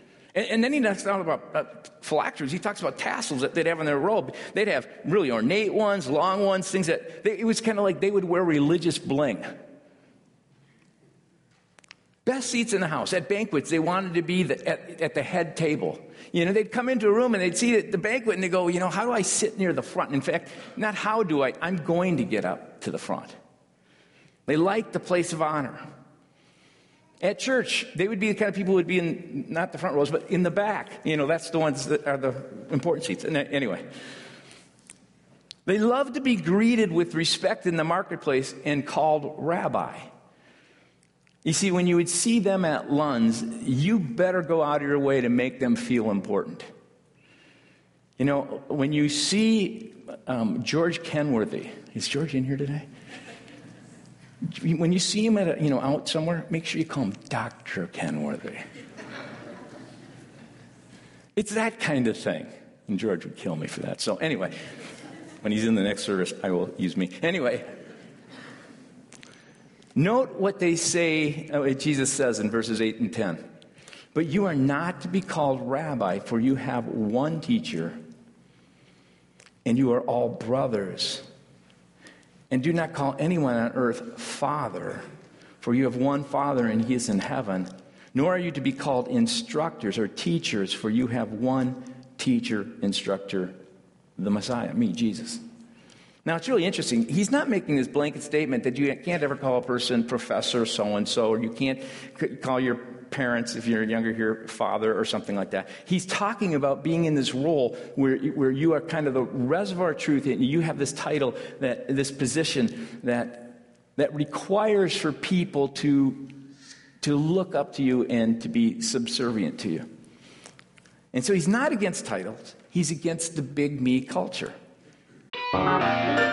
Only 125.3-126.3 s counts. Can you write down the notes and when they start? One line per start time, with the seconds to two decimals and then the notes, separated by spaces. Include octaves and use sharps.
125.34 B4
125.53 F#2 D3 D6
125.66 F#3 G#4
125.81 A#2 C4 F4 D#5 F5 G5 B5
126.03 F3 D4
126.17 A#4 D5 F6 G6 A6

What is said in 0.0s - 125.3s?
And, and then he talks about uh, phylacteries. He talks about tassels that they'd have on their robe. They'd have really ornate ones, long ones, things that they, it was kind of like they would wear religious bling. Best seats in the house. At banquets, they wanted to be the, at, at, the head table. You know, they'd come into a room and they'd see the banquet and they go, you know, how do I sit near the front? In fact, not how do I, I'm going to get up to the front. They liked the place of honor. At church, they would be the kind of people who would be in not the front rows, but in the back. You know, that's the ones that are the important seats. And anyway, they love to be greeted with respect in the marketplace and called rabbi. You see, when you would see them at Lund's, you better go out of your way to make them feel important. You know, when you see um, George Kenworthy, is George in here today? When you see him at a, you know, out somewhere, make sure you call him Dr. Kenworthy. it's that kind of thing. And George would kill me for that. So, anyway, when he's in the next service, I will use me. Anyway, Note what they say, uh, what Jesus says in verses 8 and 10. But you are not to be called rabbi, for you have one teacher, and you are all brothers. And do not call anyone on earth father, for you have one father, and he is in heaven. Nor are you to be called instructors or teachers, for you have one teacher, instructor, the Messiah, me, Jesus. Now, it's really interesting. He's not making this blanket statement that you can't ever call a person professor so and so, or you can't call your parents, if you're younger here, father or something like that. He's talking about being in this role where, where you are kind of the reservoir truth and you have this title, that, this position that, that requires for people to, to look up to you and to be subservient to you. And so he's not against titles, he's against the big me culture.